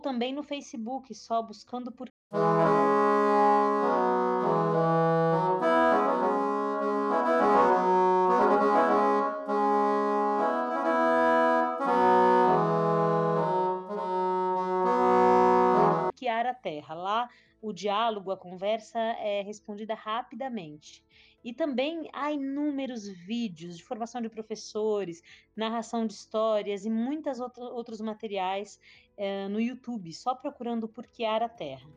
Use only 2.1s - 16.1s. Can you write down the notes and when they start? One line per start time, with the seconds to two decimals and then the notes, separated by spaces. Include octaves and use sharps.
2.33 E3 G#3
2.58 E4
2.63 G#3 C#4
3.82 F#3 B3
4.41 E3 G#3
4.72 E3
5.31 F#3
5.61 B3 E4
5.90 G#3 C#4
6.05 F#3 B3
6.20 G#3 C#4
6.80 G#3 C#4
7.09 B3 E4
7.24 B3 E4
7.39 G#3 C#4
7.54 F#3 B3
7.69 F#3
8.28 F#3 B3
8.38 G#3 C#4
8.48 G#3 C#4
8.58 G#3 C#4
8.73 B3 E4
8.88 G#3 C#4
9.47 G#3 C#4
10.37 B3 E4
10.68 E4
10.75 C#4
10.83 B3 E4
11.80 C#4
11.86 F#3 B3
12.46 E3 G#3
13.35 F#3
13.88 G#3
13.95 F#3
14.54 F#3
14.84 F#3 B3
15.73 E3 G#3
15.88 F#3